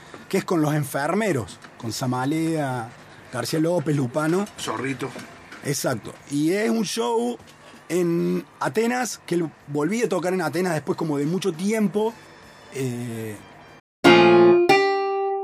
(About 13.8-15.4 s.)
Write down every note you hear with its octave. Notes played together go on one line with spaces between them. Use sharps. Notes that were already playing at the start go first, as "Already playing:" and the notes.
A#2 F3 A3 C#4 F4
G4